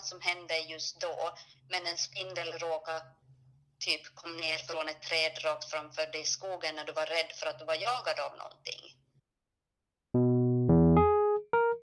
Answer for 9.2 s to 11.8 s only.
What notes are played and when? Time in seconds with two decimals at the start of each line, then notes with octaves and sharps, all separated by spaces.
10.14 B2
10.69 E2
10.97 G#4
11.53 A#4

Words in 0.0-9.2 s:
som hände just då. Men en spindel råkade typ kom ner från ett träd rakt framför dig i skogen när du var rädd för att du var jagad av någonting.